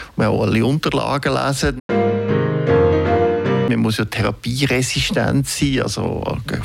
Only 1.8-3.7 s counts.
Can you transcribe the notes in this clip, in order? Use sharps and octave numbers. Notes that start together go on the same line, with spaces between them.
G#2 G3 A#3 F4
C3 D#3 G#3
F2 D#3 A#3 C#4
D#4
G2 G3 A#3 F4
C3 G3 A#3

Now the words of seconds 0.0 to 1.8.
Man muss alle Unterlagen lesen.